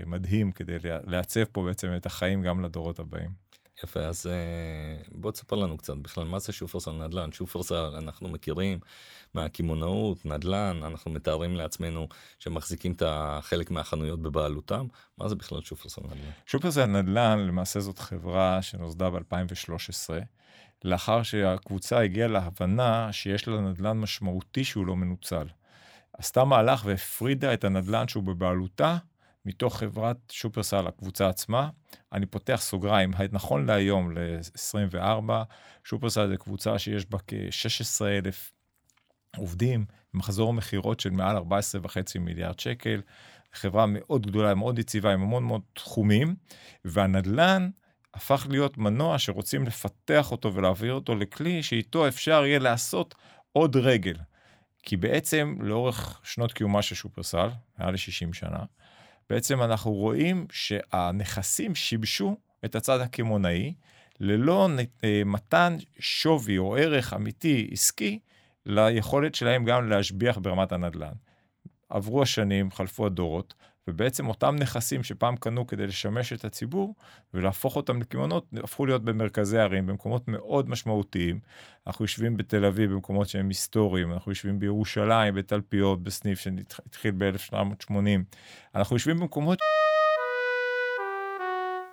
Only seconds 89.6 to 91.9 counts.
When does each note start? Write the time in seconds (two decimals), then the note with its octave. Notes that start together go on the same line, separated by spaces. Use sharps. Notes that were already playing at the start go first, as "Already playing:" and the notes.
Already playing: D#5
90.18 B4
90.98 G4
91.39 F#4